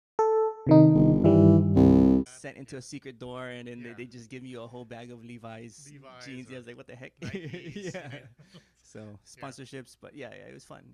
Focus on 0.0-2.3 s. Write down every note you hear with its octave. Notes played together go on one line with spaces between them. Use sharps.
A4
C3 D#3 D#4
G1
G2 D#3 E3 G3
C2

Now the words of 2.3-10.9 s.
sent into Yeah. a secret door, and then Yeah. they, they just give you a whole bag of Levi's, Levi's jeans. Yeah, I was like, what the heck? Yeah. So sponsorships, but yeah, yeah, it was fun.